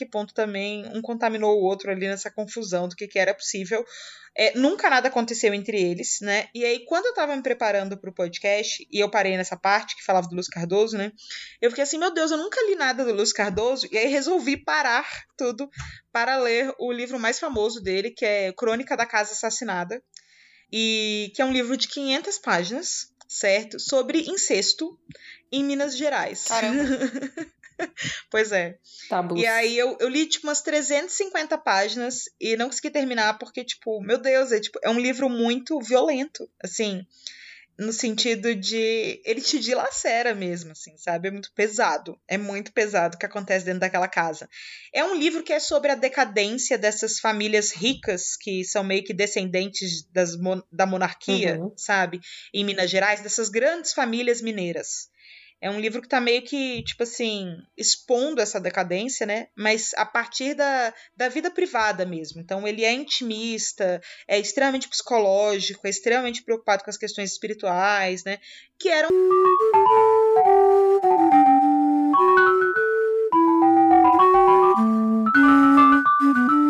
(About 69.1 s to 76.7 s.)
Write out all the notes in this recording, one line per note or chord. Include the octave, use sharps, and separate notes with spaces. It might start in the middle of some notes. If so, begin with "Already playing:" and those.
Already playing: F#4
D6
C#6
A4
G4 A5
A4 B5
A5
F#5
G4 G5
F#4 F#5
A5
E4 G5
D4 G5
C#4 G5
D4
C#6
F#4 B5
C#6
F#6
E6
F#6
A4 F#6
E4 B5
A5
G5
G5
F#5
B5
E4
F#4 C#6
G5
B5
D6
A3
E6
C#4 F#6
D6
E6
E6
D6
F#6
D6
C#4
B3 F#6
D4 E6